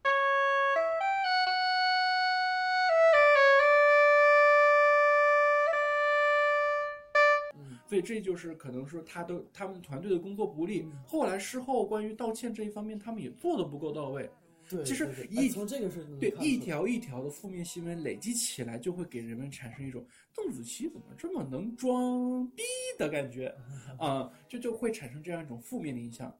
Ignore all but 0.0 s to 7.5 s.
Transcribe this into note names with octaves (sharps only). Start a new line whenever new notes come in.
C#5
E5
G5
F#5
F#5
E5
D5
C#5
D5
E5
D5
D5